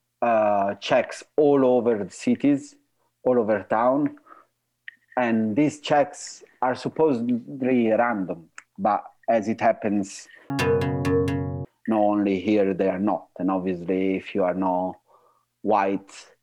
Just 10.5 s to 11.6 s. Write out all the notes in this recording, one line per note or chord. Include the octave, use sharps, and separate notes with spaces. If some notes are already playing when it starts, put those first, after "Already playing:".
Already playing: C#3 C#4
F#2 B2 B3
C#3
F#2
C#3